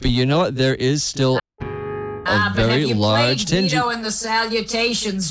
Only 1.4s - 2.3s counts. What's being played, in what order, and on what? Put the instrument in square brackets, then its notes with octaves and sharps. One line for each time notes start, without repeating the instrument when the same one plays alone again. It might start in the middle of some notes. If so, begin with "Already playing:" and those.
[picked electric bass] G1 D2 B2 [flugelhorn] G#4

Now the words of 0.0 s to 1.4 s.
But you know what? There is still